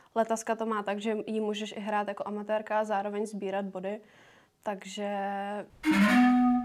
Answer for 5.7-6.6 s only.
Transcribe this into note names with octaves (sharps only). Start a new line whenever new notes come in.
D#4
G3
G#3
B3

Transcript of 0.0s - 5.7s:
letaska to má tak, že ji můžeš i hrát jako amatérka a zároveň sbírat body. Takže